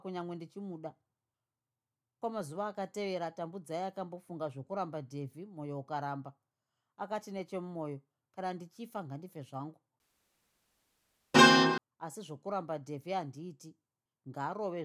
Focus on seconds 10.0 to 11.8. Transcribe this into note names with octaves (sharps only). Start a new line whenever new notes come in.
E3 A#3 C4 F#4 C5